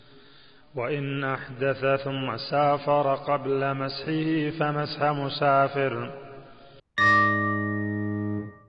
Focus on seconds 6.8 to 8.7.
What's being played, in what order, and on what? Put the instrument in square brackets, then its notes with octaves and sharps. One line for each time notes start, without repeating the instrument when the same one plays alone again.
[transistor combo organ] G#2 [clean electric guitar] D5 [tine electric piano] A#6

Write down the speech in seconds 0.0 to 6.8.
وإن أحدث ثم سافر قبل مسحه فمسح مسافر.